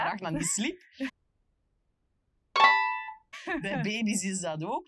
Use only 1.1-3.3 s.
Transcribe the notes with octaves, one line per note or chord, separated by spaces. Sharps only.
A5 B5 C#6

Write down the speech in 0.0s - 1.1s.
Ragnar die sliep.